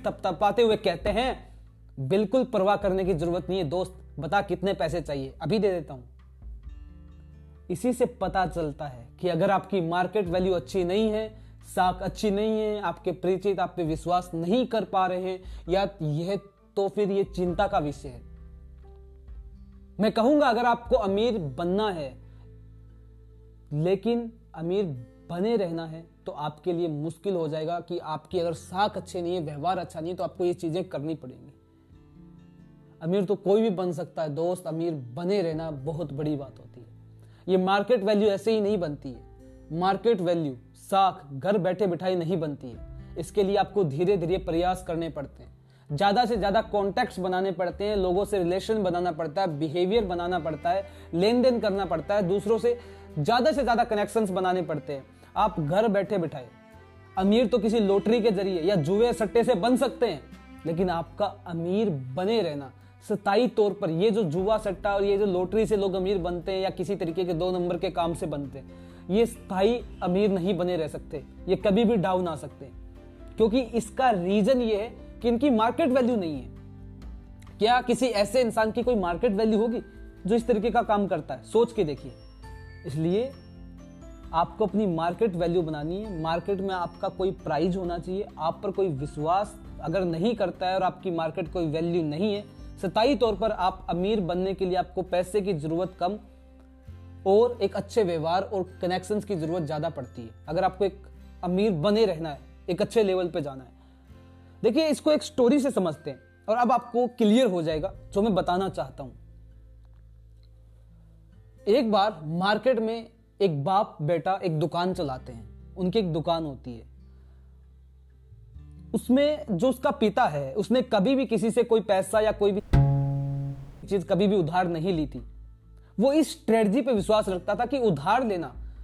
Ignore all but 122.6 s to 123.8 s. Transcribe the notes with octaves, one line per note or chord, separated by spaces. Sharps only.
C#3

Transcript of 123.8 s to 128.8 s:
चीज़ कभी भी उधार नहीं ली थी। वो इस स्ट्रेटजी पे विश्वास रखता था कि उधार लेना